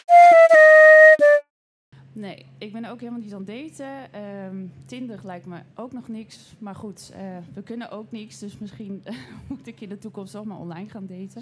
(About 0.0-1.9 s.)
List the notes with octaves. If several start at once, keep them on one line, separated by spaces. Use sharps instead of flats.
F5
E5
E5
D#5
D5